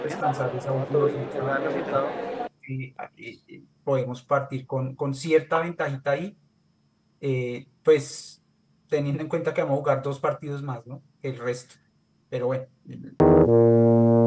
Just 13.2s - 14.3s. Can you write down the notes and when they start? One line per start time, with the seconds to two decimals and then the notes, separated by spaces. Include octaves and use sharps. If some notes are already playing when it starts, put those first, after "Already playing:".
Already playing: E2 D#3
13.46 A#2